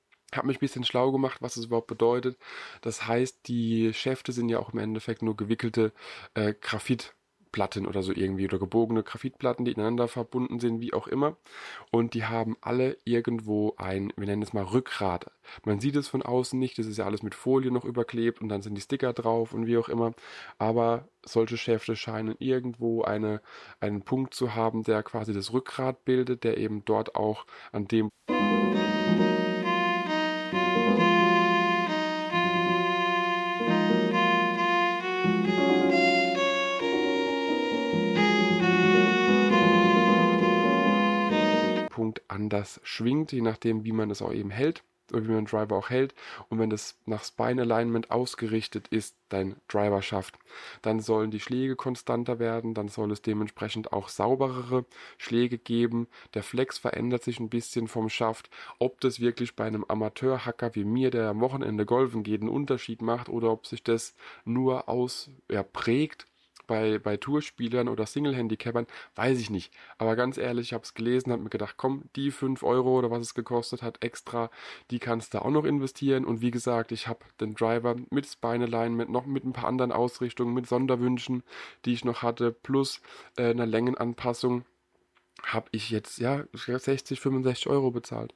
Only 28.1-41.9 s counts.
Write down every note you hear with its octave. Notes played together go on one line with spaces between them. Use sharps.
B3 D#4 F4
G#3 B3
F#3 A#3
F#3 A#3
F#3 D#4
F#3
F#3
F3 G#3
F#3 A#3 D#4
F4
D#4
F#3 F4
F#3
F#3 A#3
G#3 B3
F3 G#3 F4
F#3
D#4
F3 F4
F#3
F3
F#3
A#3
F3 G#3 D#4
F#3 A#3
F4
F4
F#4
F3 G#3
F#3 G#4
C#4 F4
D#4 F#4
C#4 F4
F5
C#5
C#4 F4 A#4
D#4 F#4
C#4 F4
C#4 F4
C#4 F4
B3 D#4
A#3 C#4
F3 G#3
F3 G#3 G#4
F#3
F#3
F3
F3 F#4
F#3
F3 G#3
F#3 A#3
F#3 A#3
G#3 B3
F#3 A#3 F4
F3 G#3
F#3
F#3
F#3 A#3
G#3 B3
F3 G#3
F#3 A#3 F4
A#3 C#4
G#3 B3
F#3 A#3 D#4
F#3
F#3 A#3
F#3 A#3